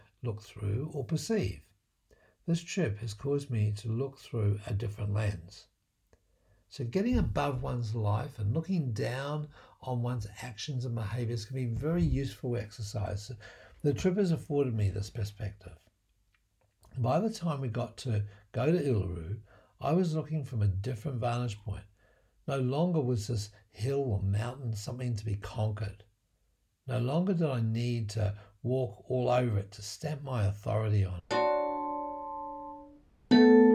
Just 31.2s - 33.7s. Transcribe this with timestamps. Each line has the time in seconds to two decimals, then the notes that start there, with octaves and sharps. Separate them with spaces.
31.31 D4 F#4 C#5 A5 C6
33.31 A3 B3 A4 C#5 A5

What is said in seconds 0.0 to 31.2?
look through or perceive. This trip has caused me to look through a different lens. So, getting above one's life and looking down on one's actions and behaviors can be very useful exercise. The trip has afforded me this perspective. By the time we got to go to Uluru, I was looking from a different vantage point. No longer was this hill or mountain something to be conquered. No longer did I need to walk all over it to stamp my authority on